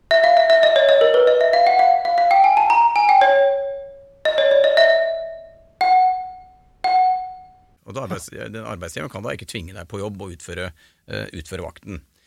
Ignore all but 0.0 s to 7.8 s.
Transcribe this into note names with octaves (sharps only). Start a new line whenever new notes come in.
E5
F5
E5
E5
D#5
C#5
D#5
A#4
B4
D#5
E5
F5
F#5
F5
F5
F5
G5
G#5
A5
A#5
G#5
G5
C#5
D#5
C#5
D5
D#5
E5
F#5
F#5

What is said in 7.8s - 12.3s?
Og arbeids, arbeidsgiveren kan da ikke tvinge deg på jobb og utføre, eh, utføre vakten.